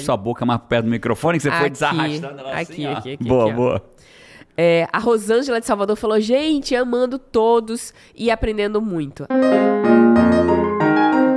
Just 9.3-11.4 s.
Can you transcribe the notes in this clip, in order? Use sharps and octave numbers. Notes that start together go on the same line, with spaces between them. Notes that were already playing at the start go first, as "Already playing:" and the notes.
Already playing: C4
D#5
G#3 F5
A#2 D#5
F2 D#5
D#5
G#3 A#5
C6
D#3 A#5
G#5
C4 A#5